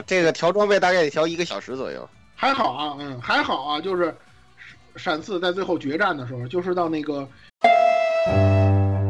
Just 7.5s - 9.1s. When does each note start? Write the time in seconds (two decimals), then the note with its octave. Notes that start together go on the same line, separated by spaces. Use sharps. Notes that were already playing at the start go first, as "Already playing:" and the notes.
7.64 E5 F5
8.27 G2